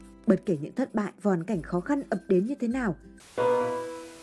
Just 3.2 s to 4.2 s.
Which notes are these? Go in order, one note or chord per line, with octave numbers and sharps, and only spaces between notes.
B2 A#3 B3 B4
E4